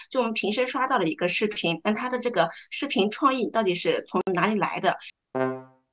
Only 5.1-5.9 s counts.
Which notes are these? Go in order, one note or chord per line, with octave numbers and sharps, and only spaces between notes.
C3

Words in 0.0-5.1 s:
就我们平时刷到了一个视频，那它的这个视频创意到底是从哪里来的？